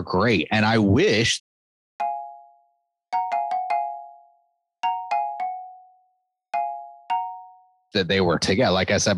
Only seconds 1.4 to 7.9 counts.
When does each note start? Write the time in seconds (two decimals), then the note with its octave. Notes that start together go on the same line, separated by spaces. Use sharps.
2.00 F5 G#5
3.13 F#5 A#5
3.32 F5 G#5
3.51 F#5
3.70 F5 G#5
4.83 F#5 A#5
5.11 F5 G#5
5.40 F#5
6.54 F5 G#5
7.10 F#5 A#5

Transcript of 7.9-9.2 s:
that they were together. Like I said